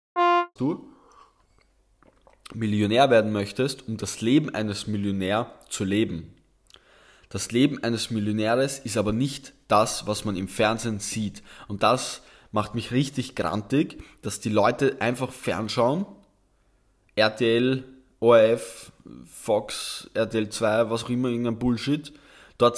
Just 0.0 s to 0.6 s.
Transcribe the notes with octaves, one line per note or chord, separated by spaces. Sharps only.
F4